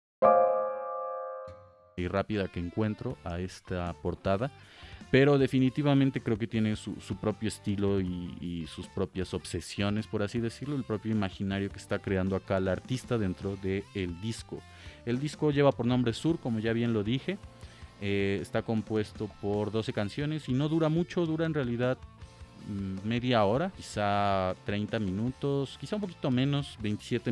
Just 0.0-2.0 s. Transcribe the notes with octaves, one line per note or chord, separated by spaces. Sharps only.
C5 C#5 D#5 F5 G#5 D6